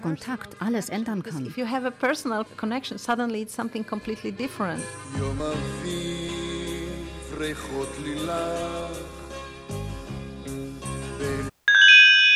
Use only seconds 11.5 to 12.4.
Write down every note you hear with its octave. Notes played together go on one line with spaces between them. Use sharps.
G#6
G6
F#7
D#7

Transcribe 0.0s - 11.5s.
Kontakt alles ändern kann. If you have a personal connection, suddenly it's something completely different. בין